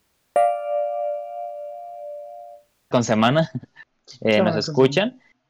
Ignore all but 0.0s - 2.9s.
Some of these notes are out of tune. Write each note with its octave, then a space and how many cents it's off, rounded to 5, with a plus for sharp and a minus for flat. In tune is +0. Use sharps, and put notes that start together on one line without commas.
D5 +0 F5 +0